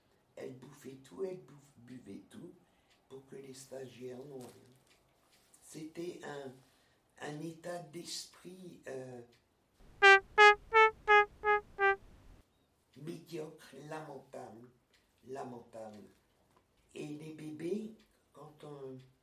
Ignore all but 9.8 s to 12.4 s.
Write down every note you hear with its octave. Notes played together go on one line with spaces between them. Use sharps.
G4
G#4
A4
G#4
G#4
G4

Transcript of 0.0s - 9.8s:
elles bouffaient tout, elles buvaient tout pour que les stagiaires n'ont rien. C'était un, un état d'esprit euh,